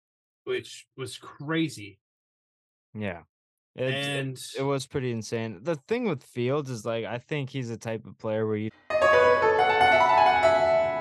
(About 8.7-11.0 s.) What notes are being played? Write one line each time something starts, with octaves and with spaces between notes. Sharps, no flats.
D#5
C#5
B4
B4
A4
F#5
A5
F#5
E5
B5
A5
G#5
F#5
E5